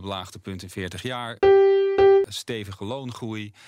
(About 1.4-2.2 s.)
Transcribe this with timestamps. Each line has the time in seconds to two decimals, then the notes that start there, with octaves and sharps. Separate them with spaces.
1.43 G4
1.98 G4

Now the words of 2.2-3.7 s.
Stevige loongroei.